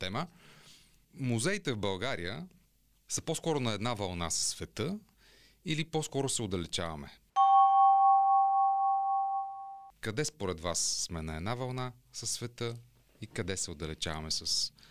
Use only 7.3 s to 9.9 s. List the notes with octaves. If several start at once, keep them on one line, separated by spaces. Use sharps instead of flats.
G5 C#6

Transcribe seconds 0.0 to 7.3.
тема музеите в България са по-скоро на една вълна с света или по-скоро се отдалечаваме?